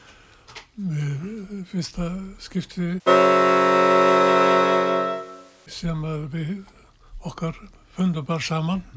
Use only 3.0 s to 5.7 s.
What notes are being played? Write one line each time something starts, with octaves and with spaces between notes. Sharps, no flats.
C#3 F#3 A#4 C5 E5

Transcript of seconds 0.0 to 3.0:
Við fyrsta skipti